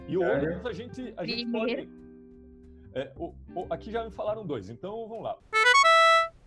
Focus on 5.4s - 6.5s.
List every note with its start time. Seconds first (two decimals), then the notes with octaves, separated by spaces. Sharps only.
5.54 A4
5.64 B4
5.74 C#6
5.84 E5